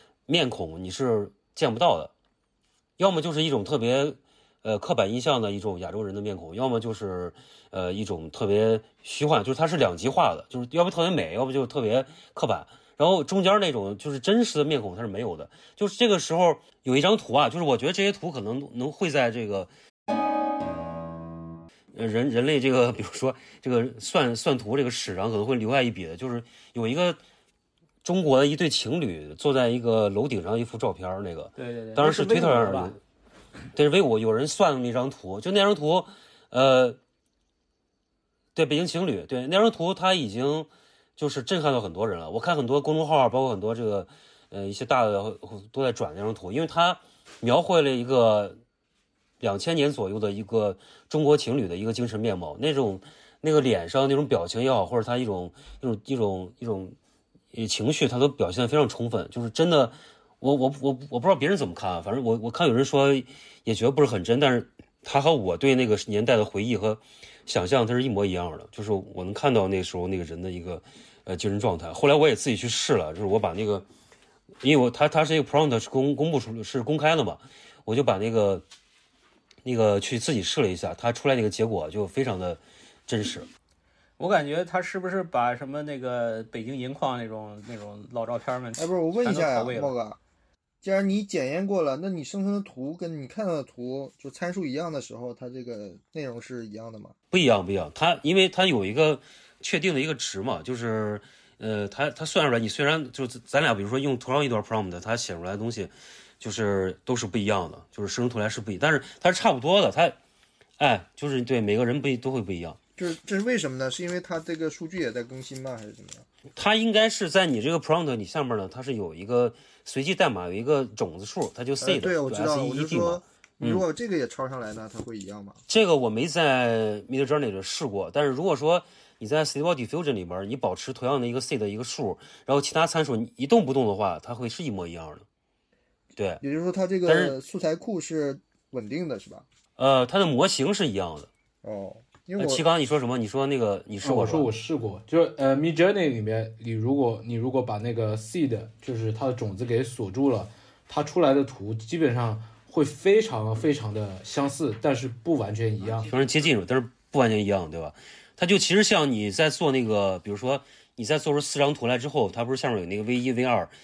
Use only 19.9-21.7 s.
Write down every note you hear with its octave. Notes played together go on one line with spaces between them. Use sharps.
B3 C#4 D#4 D5 F#5 G#5
E2